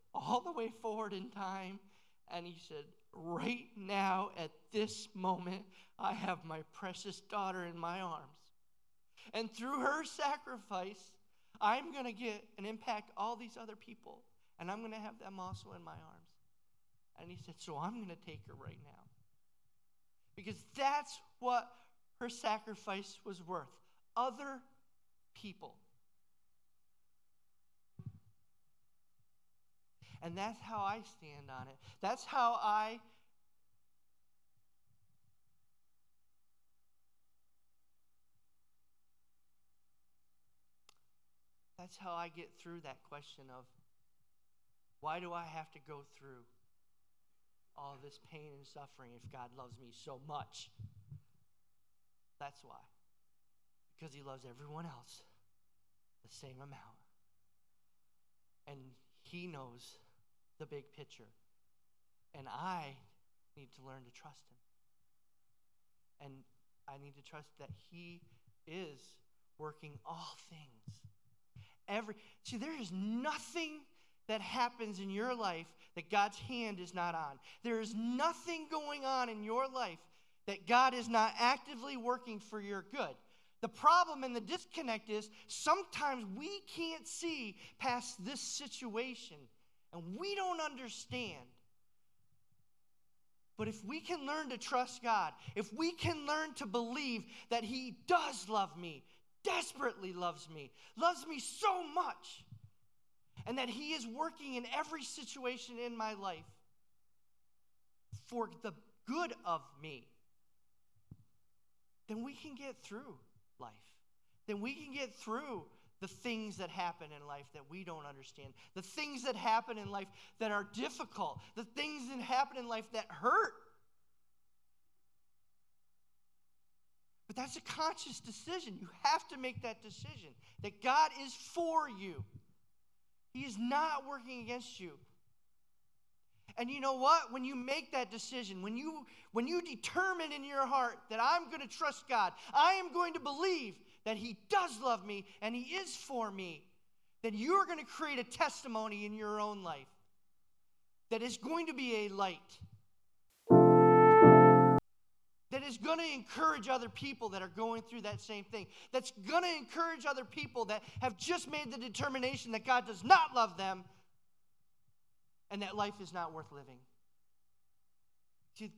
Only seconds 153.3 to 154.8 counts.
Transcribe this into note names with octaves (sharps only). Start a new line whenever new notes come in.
C3 F3 A3 D4 F4 A4
C3 F3 A3 D4 F4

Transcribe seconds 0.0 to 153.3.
all the way forward in time and he said, Right now, at this moment, I have my precious daughter in my arms. And through her sacrifice, I'm going to get and impact all these other people. And I'm going to have them also in my arms. And he said, So I'm going to take her right now. Because that's what her sacrifice was worth other people. And that's how I stand on it. That's how I That's how I get through that question of why do I have to go through all this pain and suffering if God loves me so much? That's why. because he loves everyone else the same amount. And he knows the big picture. And I need to learn to trust him. And I need to trust that he is working all things. Every See, there is nothing that happens in your life that God's hand is not on. There is nothing going on in your life that God is not actively working for your good. The problem and the disconnect is sometimes we can't see past this situation and we don't understand. But if we can learn to trust God, if we can learn to believe that He does love me, desperately loves me, loves me so much, and that He is working in every situation in my life for the good of me, then we can get through life. Then we can get through the things that happen in life that we don't understand, the things that happen in life that are difficult, the things that happen in life that hurt. But that's a conscious decision. You have to make that decision that God is for you, He is not working against you. And you know what? When you make that decision, when you when you determine in your heart that I'm going to trust God, I am going to believe that he does love me and he is for me, then you're going to create a testimony in your own life that is going to be a light.